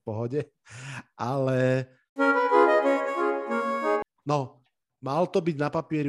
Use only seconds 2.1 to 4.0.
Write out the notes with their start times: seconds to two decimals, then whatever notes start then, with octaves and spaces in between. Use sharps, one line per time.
2.18 C#4 A#4
2.35 B4
2.51 F4 G#4 B4
2.67 D#5
2.84 C#4 C#5
3.06 C#5
3.16 F4 G#4
3.49 A#3 C#5
3.82 D#4 G#4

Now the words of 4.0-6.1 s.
no, mal to byť na papieri